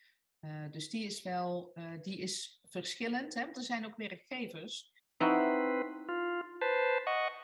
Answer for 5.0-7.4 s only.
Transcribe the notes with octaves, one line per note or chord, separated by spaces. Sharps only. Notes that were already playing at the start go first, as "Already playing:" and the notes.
C4 D#4 E4 F#4 B4
F4
B4 C5 A5
D#5 F#5 C#6